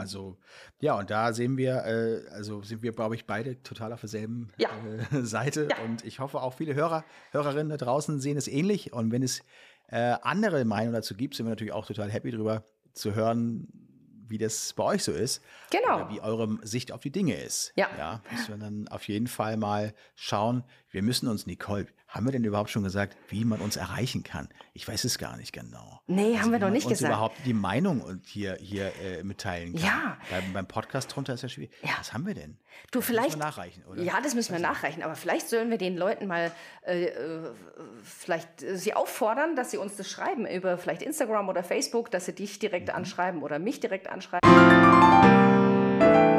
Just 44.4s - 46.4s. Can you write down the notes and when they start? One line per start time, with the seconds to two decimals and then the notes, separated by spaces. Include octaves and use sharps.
44.43 A2 F3 C4 C6
44.57 F6
44.70 A6
44.83 D6
44.92 C6
45.02 A5
45.12 G5
45.22 C3 G3 A#3
46.00 E3 A3 D4 E5
46.14 G5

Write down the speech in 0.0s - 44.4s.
Also, ja, und da sehen wir, äh, also sind wir, glaube ich, beide total auf derselben ja. äh, Seite. Ja. Und ich hoffe auch viele Hörer, Hörerinnen da draußen sehen es ähnlich. Und wenn es äh, andere Meinungen dazu gibt, sind wir natürlich auch total happy drüber zu hören, wie das bei euch so ist. Genau. Oder wie eure Sicht auf die Dinge ist. Ja. Ja, müssen wir dann auf jeden Fall mal schauen. Wir müssen uns, Nicole, haben wir denn überhaupt schon gesagt, wie man uns erreichen kann? Ich weiß es gar nicht genau. Nee, also, haben wir noch nicht uns gesagt. überhaupt die Meinung und hier, hier äh, mitteilen kann. Ja. Beim, beim Podcast drunter ist ja schwierig. Ja. Was haben wir denn? Du, das vielleicht. Müssen wir nachreichen, oder? Ja, das müssen wir nachreichen. Aber vielleicht sollen wir den Leuten mal äh, äh vielleicht sie auffordern, dass sie uns das schreiben über vielleicht Instagram oder Facebook, dass sie dich direkt mhm. anschreiben oder mich direkt anschreiben.